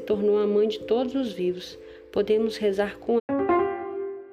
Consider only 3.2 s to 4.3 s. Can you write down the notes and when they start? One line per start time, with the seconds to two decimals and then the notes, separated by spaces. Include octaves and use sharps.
3.29 C#4
3.39 G4
3.49 F4
3.59 G4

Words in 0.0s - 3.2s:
tornou a mãe de todos os vivos. Podemos rezar com